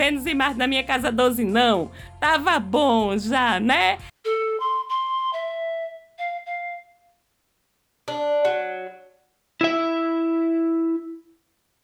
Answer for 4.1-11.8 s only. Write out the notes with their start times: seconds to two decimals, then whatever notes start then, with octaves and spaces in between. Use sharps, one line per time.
4.25 A4
4.60 C6
4.89 C6
5.33 E5
6.18 F5
6.46 F5
8.08 D4
8.45 F#3
9.61 E4 E5